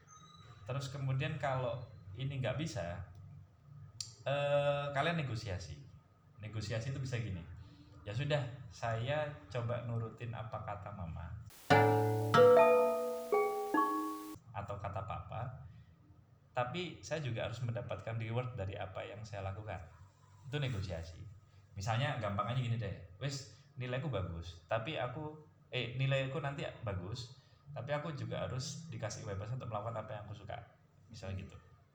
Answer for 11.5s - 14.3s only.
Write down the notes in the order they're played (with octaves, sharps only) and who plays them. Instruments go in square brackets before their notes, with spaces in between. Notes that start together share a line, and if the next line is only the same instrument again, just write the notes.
[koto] A2 D4 [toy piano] F#5 G#5 A#5
[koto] A#3 [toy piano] B4 E6
[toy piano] E5 A5 D#6
G#4 G5
D#4 C#6